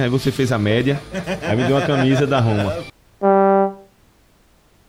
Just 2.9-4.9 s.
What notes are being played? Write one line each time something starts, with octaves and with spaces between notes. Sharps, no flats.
G3